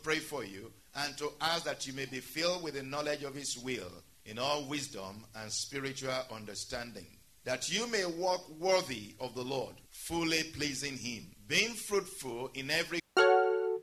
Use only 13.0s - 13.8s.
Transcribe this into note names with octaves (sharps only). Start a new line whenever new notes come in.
F#4 A4 C#5 F#5 F6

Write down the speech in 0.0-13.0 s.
pray for you and to ask that you may be filled with the knowledge of His will in all wisdom and spiritual understanding, that you may walk worthy of the Lord, fully pleasing Him, being fruitful in every